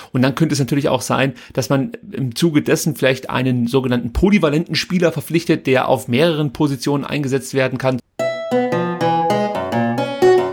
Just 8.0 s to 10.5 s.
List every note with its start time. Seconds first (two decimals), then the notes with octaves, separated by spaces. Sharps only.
8.19 E5
8.51 B3
8.72 F3
9.01 E3
9.30 G#3
9.55 F#2
9.72 A#2
9.98 C#4
10.22 F#4
10.38 F#2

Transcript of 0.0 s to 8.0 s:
Und dann könnte es natürlich auch sein, dass man im Zuge dessen vielleicht einen sogenannten polyvalenten Spieler verpflichtet, der auf mehreren Positionen eingesetzt werden kann.